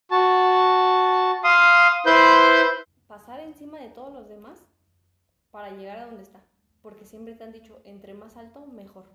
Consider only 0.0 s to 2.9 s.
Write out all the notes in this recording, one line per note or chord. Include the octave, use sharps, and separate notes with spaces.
F#4 A5
F5 C6 D#6
E4 B4 C5 C6 G6